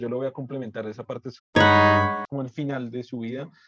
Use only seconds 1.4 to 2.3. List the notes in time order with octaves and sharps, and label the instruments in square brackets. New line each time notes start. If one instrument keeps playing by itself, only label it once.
[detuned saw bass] G2 [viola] G#3 B5 [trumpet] D#4 [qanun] C#5 F#5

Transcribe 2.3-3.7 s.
como el final de su vida.